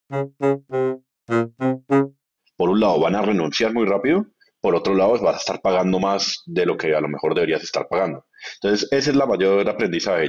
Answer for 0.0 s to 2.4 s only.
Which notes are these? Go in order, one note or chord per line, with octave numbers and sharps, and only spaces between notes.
C#3
C#3
C3
A#2
C3
C#3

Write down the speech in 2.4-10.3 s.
Por un lado, van a renunciar muy rápido, por otro lado, vas a estar pagando más de lo que a lo mejor deberías estar pagando. Entonces, esa es la mayor aprendizaje.